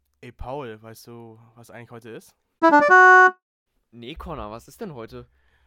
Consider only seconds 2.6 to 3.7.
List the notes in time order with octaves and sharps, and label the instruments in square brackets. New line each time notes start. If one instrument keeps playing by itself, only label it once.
[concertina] E4
D4
D5
F#4